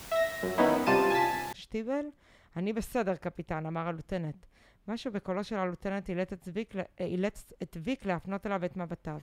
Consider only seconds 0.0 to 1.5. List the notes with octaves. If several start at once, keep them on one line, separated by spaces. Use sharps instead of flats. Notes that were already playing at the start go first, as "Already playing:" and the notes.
E5 A#6
F#2
D#3 B3 C#4 D#4 E4
C3 G3 F4 A5 A6 D#7
G#5 A5 A6 B6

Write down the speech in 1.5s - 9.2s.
שטיבל? אני בסדר, קפיטן, אמר הלוטנט. משהו בקולו של הלוטנט אילץ את, צביק, אילץ את ויק להפנות אליו את מבטיו.